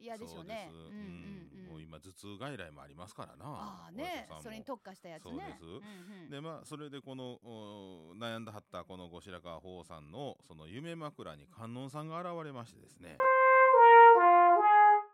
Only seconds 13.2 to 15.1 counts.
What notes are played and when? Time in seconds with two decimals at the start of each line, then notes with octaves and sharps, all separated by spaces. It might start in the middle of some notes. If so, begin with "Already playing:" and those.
Already playing: C5
13.74 A#4
14.15 F4
14.56 G#4